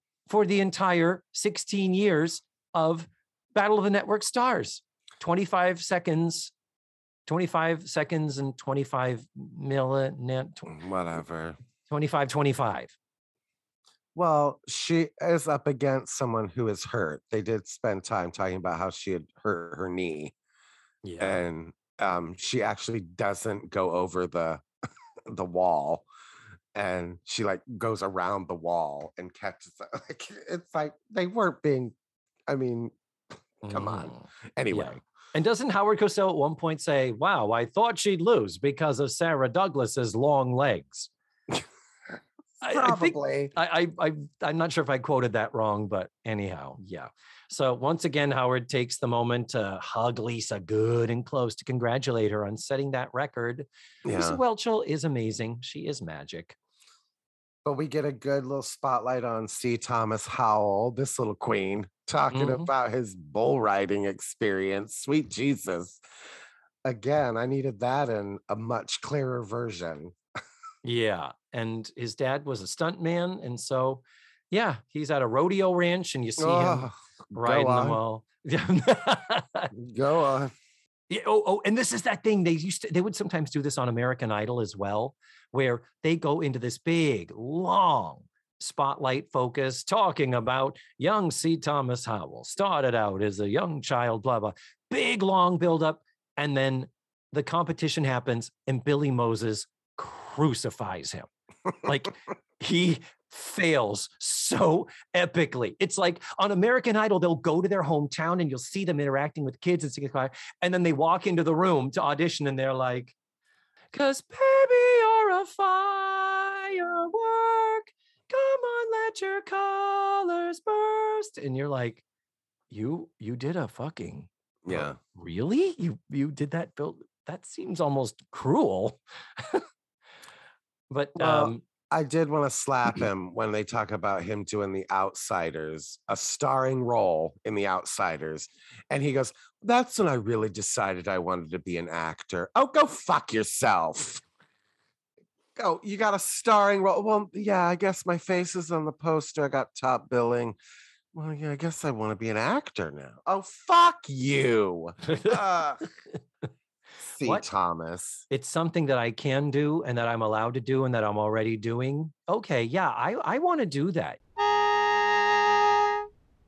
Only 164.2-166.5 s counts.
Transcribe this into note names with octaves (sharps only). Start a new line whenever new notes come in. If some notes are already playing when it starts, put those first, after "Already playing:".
G#4 A#5